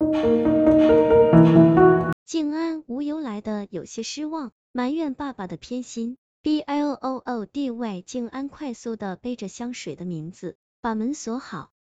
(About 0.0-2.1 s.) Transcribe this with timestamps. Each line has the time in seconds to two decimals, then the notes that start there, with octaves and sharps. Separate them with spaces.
0.01 D#4
0.23 A#3
0.45 D#4
0.66 D#4
0.89 A#4
1.10 A#4
1.33 E3
1.56 E3
1.77 F#4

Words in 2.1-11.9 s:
静安无由来的有些失望，埋怨爸爸的偏心。B L O O D Y，静安快速的背着香水的名字，把门锁好，